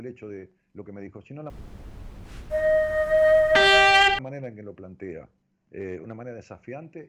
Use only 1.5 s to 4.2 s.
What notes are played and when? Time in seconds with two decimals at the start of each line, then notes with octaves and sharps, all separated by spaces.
2.52 D#5
3.56 G4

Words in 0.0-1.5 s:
el hecho de lo que me dijo, sino la